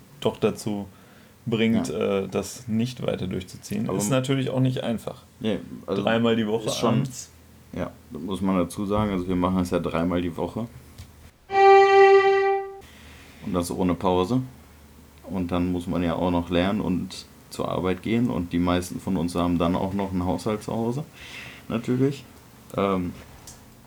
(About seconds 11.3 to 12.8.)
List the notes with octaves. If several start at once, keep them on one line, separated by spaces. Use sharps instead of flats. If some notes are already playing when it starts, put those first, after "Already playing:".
G4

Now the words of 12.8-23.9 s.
Und das ohne Pause. Und dann muss man ja auch noch lernen und zur Arbeit gehen. Und die meisten von uns haben dann auch noch einen Haushalt zu Hause. Natürlich. Ähm,